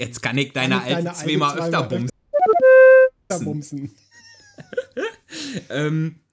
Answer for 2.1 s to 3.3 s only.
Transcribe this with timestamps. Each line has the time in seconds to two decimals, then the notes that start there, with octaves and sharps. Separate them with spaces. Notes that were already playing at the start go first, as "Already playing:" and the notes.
2.34 D5
2.41 F#5
2.47 A4
2.54 F5
2.61 C5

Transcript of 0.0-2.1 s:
Jetzt kann ich deine, kann ich alte zweimal öfter bumsen.